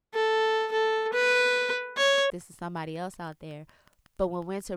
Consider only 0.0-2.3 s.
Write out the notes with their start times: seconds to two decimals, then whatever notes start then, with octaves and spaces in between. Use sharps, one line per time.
0.14 A4
0.72 A4
1.13 B4
1.98 C#5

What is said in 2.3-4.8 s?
this is somebody else out there, but when winter